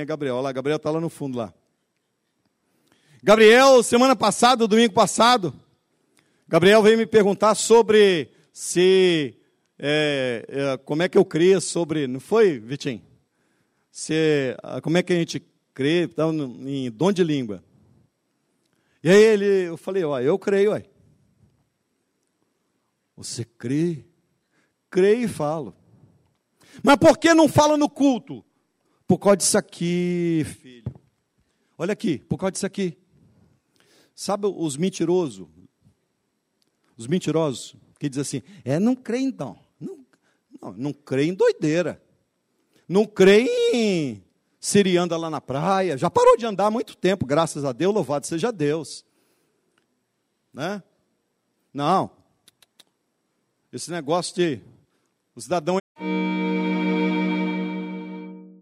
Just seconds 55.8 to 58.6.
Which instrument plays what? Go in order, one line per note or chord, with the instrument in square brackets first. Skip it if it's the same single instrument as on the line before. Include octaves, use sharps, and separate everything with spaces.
[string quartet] F#3 A#3 D#4 A#4